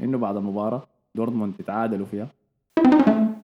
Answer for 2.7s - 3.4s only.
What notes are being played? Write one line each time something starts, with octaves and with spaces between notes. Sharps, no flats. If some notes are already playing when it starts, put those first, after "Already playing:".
E4
C4
D#4
C#4
A3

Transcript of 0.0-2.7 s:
إنه بعد المباراة دورتموند تعادلوا فيها.